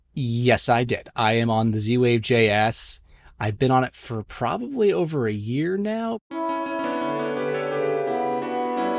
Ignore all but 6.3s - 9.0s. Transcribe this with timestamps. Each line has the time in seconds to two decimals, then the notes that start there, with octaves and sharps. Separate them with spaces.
6.31 C#4 E4
6.49 C#4
6.66 C#4 E4
6.79 C#4
6.84 B3 D4
7.01 D3 C#4
7.19 B3 D4
7.37 D3 G4 B4
7.54 A4 C#5
7.72 C#3 G4 B4
8.07 B3 E4 G4
8.42 B3 D4 F#4
8.77 G3 C#4 E4